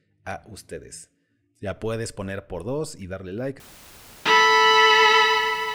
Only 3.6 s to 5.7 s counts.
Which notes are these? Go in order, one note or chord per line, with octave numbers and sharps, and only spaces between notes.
A4 B5